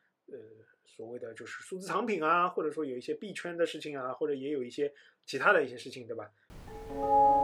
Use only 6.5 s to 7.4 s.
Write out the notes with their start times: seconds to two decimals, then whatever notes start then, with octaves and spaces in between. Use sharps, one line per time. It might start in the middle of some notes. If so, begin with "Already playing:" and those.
6.67 A4
6.89 C#3
7.02 G#4
7.25 D3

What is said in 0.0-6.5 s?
呃所谓的就是数字藏品啊，或者说有一些币圈的事情啊，或者也有一些其他的一些事情，对吧？